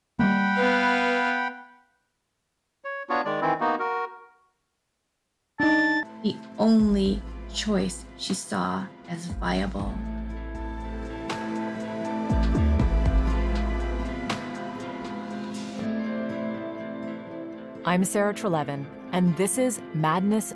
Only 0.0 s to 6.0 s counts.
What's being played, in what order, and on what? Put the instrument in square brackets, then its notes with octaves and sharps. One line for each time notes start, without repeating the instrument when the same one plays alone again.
[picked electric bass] G3 G#3 A#3 [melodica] F#5 G5 B5
[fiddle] B3 F5 [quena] B4
[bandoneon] C#5
B3 D4 F4 F#4 C#5
D#3 G#3 D5
D#3 E3 C4 E4
A#3 B3 D#4 F#4
F#4 A#4
[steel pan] D4 D#4 [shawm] A5